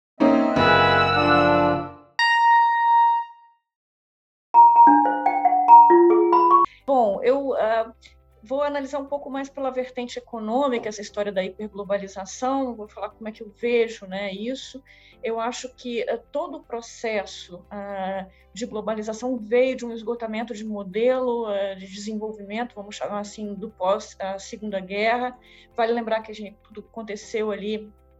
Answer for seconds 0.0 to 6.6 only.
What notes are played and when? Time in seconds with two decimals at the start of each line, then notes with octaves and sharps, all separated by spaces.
0.20 A#3 C4 C#4 D#4 D#5 E5
0.56 F#1 F4 G#4 B4 F#5 E6
1.16 F3 D4 F4 A4
2.19 A#5
4.54 A#5
4.76 A#5
4.87 D4
5.05 C5
5.26 G5
5.45 F#5
5.68 A#5
5.90 F4
6.10 G#4
6.33 B5
6.51 C#6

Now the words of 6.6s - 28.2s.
Bom, eu uh, Vou analisar um pouco mais pela vertente econômica essa história da hiperglobalização, vou falar como é que eu vejo né, isso. Eu acho que uh, todo o processo uh, de globalização veio de um esgotamento de modelo uh, de desenvolvimento, vamos chamar assim, do pós-Segunda Guerra. Vale lembrar que a gente, tudo aconteceu ali